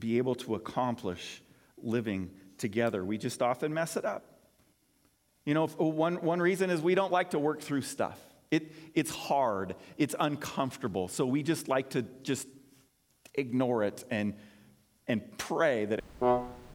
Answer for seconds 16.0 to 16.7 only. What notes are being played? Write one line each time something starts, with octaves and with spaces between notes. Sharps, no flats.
B2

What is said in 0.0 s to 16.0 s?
be able to accomplish living together. We just often mess it up. You know, one, one reason is we don't like to work through stuff. It, it's hard, it's uncomfortable. So we just like to just ignore it and, and pray that